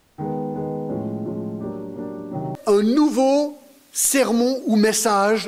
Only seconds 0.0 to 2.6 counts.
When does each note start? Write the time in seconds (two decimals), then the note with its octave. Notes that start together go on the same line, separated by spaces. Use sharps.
0.18 D#3 G#3 B3
0.54 D#3 G#3 B3
0.89 A2 F3 G#3 C#4
1.24 A2 F3 G#3 C#4
1.60 F#3 A#3 D4 G4
1.96 F#3 A#3 D4 G4
2.31 C3 D#3 F#3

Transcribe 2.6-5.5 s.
un nouveau sermon ou message